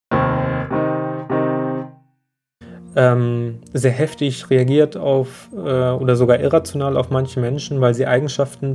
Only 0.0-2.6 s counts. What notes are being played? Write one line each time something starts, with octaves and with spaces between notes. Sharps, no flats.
F1 D#2 D#3 C4
C3 D#3 C4 D#4
C3 D#3 C4 D#4